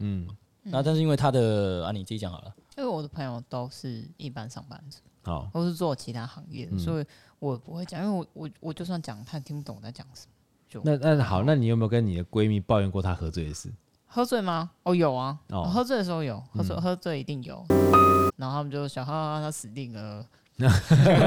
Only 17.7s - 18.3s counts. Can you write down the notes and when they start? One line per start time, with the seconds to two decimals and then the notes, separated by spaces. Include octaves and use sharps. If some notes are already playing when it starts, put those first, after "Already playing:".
Already playing: F#2 D#3 G3 C4
17.93 D#6